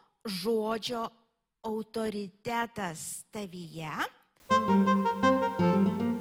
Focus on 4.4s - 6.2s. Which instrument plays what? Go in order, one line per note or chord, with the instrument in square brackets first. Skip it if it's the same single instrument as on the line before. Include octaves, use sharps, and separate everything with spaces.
[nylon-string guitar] A3 [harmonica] C5
[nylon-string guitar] G3 [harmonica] A#4
[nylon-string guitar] G3 [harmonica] C5
[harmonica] A#4
[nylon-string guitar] C4 [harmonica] C5
[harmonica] A#4
[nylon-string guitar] F3 [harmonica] A4
[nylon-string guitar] G3
A3
A#3